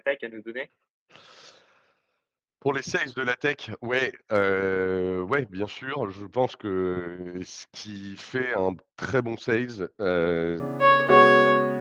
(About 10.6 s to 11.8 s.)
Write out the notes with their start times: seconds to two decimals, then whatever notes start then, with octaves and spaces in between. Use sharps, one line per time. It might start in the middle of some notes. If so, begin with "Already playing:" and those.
Already playing: C#3 E3 B3 D4
10.80 C#5
11.08 C#3 G#3 B3 F#4 C#5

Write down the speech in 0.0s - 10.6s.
tech à nous donner? Pour les sales de la tech, ouais, euh, ouais, bien sûr. Je pense que ce qui fait un très bon sales, euh,